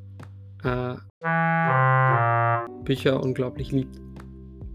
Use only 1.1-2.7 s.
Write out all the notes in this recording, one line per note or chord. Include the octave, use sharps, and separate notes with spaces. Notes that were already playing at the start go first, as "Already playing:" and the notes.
E3
C3
A#2